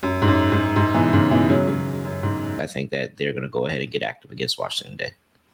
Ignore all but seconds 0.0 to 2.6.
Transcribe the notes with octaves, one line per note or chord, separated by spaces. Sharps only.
F#2
G#2
F#2
G#2
G#2
B2 E3
G#2 C#3
B2 E3
C#3 F#3
C#3 F#3
F#2
G#2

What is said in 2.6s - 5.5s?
I think that they're going to go ahead and get active against Washington today.